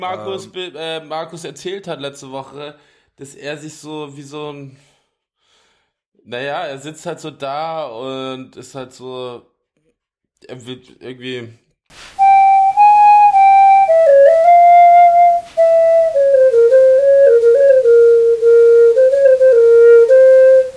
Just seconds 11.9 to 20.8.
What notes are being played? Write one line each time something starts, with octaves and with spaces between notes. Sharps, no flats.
G5
G#5
G5
E5
C#5
E5
F5
E5
C#5
C5
A#4
C5
C#5
A#4
A#4
C#5
C5
A#4
A#4
C5
C#5
C5
C5
A#4
C5